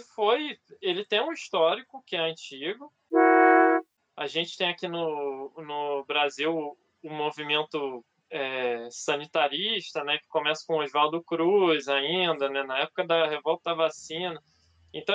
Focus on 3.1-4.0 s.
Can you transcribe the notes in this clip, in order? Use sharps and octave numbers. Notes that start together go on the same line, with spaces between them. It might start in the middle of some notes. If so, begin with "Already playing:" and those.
E4 F#4 A#4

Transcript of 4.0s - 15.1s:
A gente tem aqui no, no Brasil o movimento é, sanitarista, né, que começa com Oswaldo Cruz ainda, né, na época da revolta da vacina. Então,